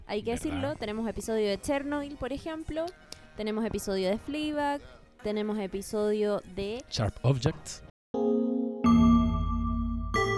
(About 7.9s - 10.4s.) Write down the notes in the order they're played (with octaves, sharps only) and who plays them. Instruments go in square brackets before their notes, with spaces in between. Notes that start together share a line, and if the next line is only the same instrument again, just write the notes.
[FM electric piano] A#3 C4 G#4
[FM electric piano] G1 E2 [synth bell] A#3 D6
[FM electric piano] A2 A3 G4 [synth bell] D6 B6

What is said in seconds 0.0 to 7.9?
Hay que ¿Verdad? decirlo. Tenemos episodio de Chernobyl, por ejemplo. Tenemos episodio de Fleabag. Tenemos episodio de, Sharp Objects.